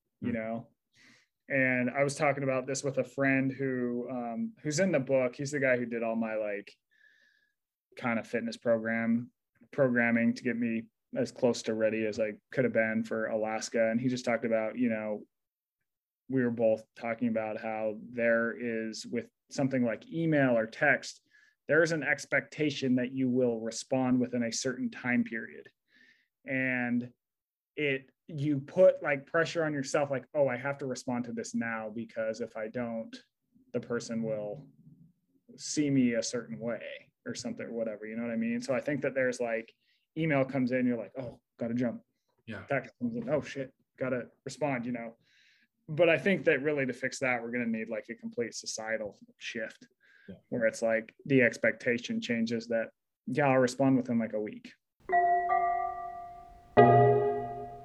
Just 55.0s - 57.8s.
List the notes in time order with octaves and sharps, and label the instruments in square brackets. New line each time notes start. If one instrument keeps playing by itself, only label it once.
[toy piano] F#4 F5
F5 F#5 D6
[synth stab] B2 G#4 [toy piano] F5